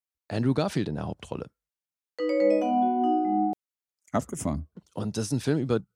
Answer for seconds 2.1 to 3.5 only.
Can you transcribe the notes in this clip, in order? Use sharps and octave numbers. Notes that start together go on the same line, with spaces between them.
D#4 B4
C#5
G#3 B4
D#5
B3 F#5
F#4
D#4
G#3